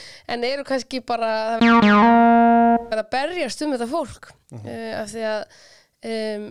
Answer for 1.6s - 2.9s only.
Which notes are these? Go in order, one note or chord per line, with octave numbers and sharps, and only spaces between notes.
A#3
G#3
A#3